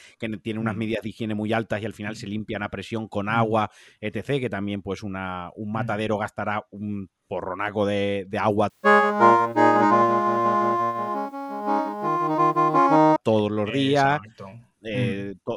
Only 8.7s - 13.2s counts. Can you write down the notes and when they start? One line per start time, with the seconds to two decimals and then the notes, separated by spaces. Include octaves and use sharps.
8.84 G#3 G#4 C#5
9.02 G#3
9.20 A#2 F4 A#4
9.38 A#2
9.55 A#2 D#4 G#4
9.73 G#3
9.81 D#4
9.90 A#2 F4
10.08 G#3
10.26 A#2
10.44 G#3
10.61 A#2
10.78 A#2
10.97 G#3
11.14 C#4
11.32 C#4
11.49 G#3
11.67 C#4 D#4
11.85 G#3
12.02 D#3 F4
12.19 D#3
12.28 D#4
12.38 D#3 F4
12.55 D#3 F4
12.74 C#4 F4
12.90 D#3 D#4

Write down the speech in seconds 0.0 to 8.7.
que tiene unas medidas de higiene muy altas y al final se limpian a presión con agua, etc., que también pues una, un matadero gastará un porronaco de, de agua